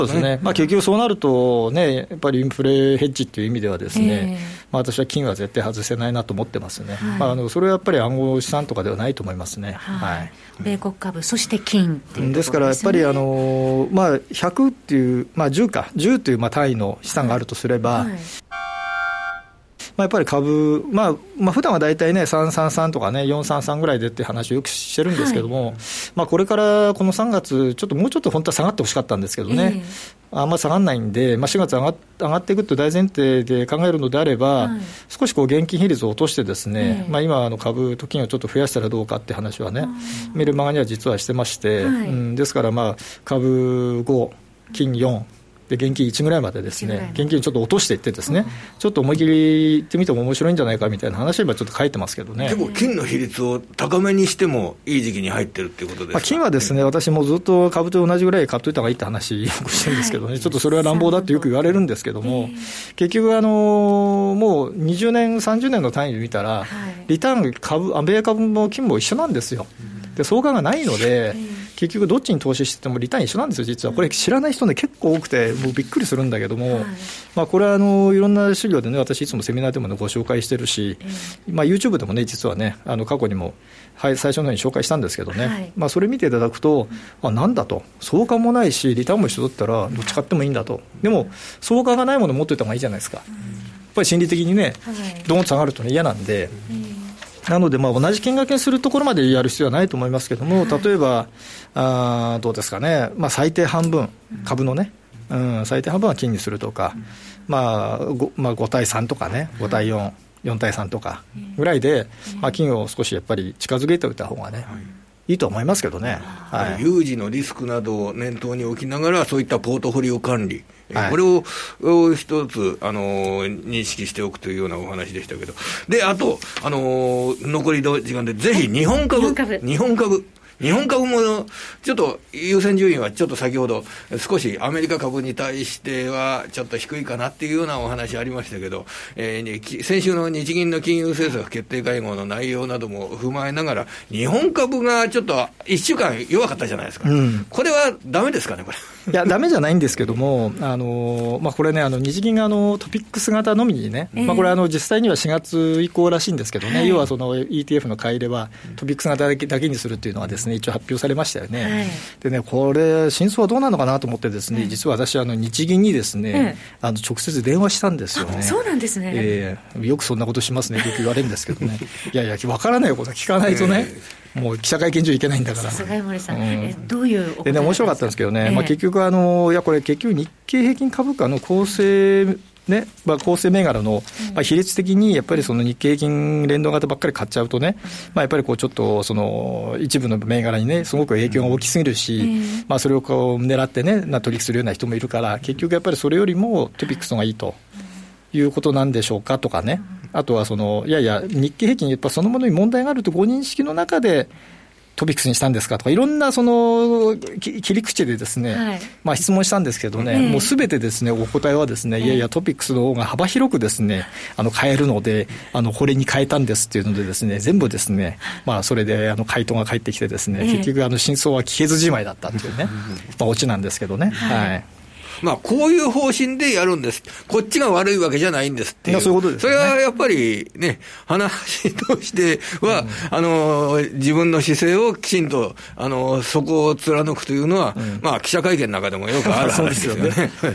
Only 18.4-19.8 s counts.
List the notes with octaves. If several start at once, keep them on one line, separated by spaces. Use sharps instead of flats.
F5 G5 C#6 D6 F6 G6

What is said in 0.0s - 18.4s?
そうですね。まあ結局そうなるとね、やっぱりインフレヘッジっていう意味ではですね、えー、まあ私は金は絶対外せないなと思ってますね。はい、まああのそれはやっぱり暗号資産とかではないと思いますね。はい。はい、米国株、そして金っていう、ね、ですからやっぱりあの、まあ、100っていう、まあ、10か、10というまあ単位の資産があるとすれば、はい、まあ、